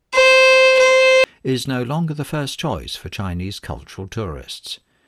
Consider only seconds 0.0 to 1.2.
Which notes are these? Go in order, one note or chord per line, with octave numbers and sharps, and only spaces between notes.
C5
C5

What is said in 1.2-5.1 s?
is no longer the first choice for Chinese cultural tourists.